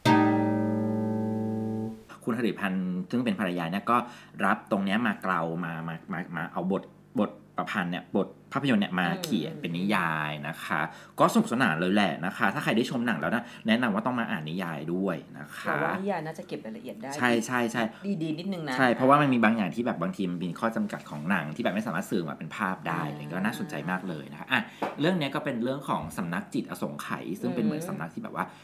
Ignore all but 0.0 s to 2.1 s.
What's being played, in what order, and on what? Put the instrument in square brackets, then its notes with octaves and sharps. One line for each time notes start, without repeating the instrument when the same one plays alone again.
[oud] A2 G3 D#4